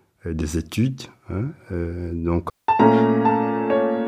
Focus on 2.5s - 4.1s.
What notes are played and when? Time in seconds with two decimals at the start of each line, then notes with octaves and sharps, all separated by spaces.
2.68 A5
2.79 A#2 A3 C#4 A#5
3.25 A5
3.70 C#5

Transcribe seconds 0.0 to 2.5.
des études, hein, donc